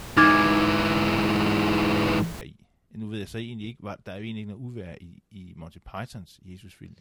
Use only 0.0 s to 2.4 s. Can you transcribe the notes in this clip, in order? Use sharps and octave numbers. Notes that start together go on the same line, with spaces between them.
G#2 E3 D#4 D6 G#6